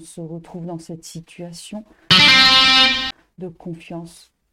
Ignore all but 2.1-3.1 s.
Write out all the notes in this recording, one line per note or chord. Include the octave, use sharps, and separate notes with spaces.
F#3
D4
C4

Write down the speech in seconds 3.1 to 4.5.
de confiance